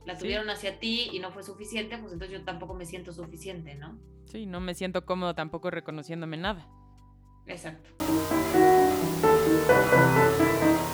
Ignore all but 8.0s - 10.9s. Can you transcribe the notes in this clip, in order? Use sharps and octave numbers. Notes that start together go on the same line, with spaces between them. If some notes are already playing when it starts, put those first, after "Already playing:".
Already playing: F#2 D#4
D#3
D#2 E4
D#3 F#4
G2
E3
D#2 A4
D#3
C2 B4
C3 E3 B4
F#2 A4
D#3 E4
E2 D#4